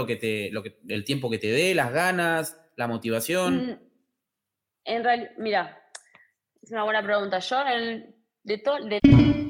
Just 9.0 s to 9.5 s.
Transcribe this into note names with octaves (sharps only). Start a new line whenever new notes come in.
C#4
A#2
D4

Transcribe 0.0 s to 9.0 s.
que te, lo que, el tiempo que te dé, las ganas, la motivación. Mm, en realidad, mira, es una buena pregunta. Yo de, de